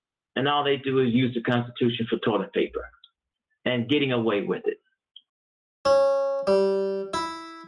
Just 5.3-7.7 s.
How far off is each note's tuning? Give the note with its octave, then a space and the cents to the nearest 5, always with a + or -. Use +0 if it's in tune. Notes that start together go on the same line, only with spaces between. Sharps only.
C#4 -15
G3 -10
E4 -5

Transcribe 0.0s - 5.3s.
and all they do is use the Constitution for toilet paper and getting away with it.